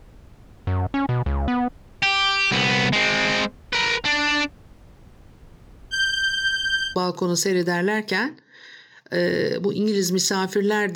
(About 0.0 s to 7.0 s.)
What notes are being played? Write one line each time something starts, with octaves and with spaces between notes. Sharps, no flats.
F#2
C#4
B2
C#2
B3
G4
C2 B3
G#3 C4
A#4 B4
D4
G6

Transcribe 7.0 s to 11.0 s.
balkonu seyrederlerken e, bu İngiliz misafirler